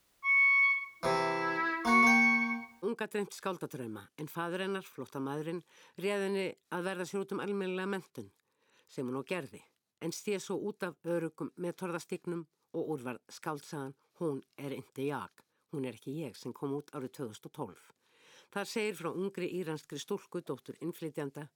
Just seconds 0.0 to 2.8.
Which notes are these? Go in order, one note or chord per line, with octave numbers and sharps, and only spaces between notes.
C#6
C3 E3 E4
A#3 F#4 C#6
A#3 G5